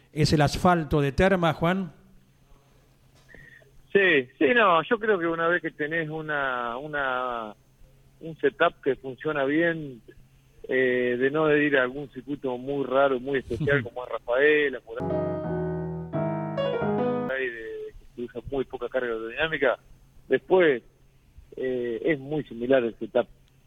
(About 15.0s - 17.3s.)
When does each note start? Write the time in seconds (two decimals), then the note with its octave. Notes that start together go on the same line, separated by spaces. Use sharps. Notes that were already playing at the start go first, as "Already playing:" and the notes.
Already playing: F#2 C#3 E3
15.10 D#4
15.44 E2 B2
16.13 G#2 D#3 E4
16.57 C#5
16.65 B4
16.73 A#4
16.81 G#2 D#3 G#3 G#4
16.98 B3 B4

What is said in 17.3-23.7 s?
ahí, de, que usa muy poca carga aerodinámica, después eh, es muy similar el setup